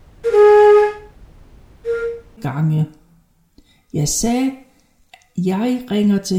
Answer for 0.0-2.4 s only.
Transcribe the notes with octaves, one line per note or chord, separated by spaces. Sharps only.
A#4
G#4
A#4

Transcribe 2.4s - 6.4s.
gange. Jeg sagde, jeg ringer til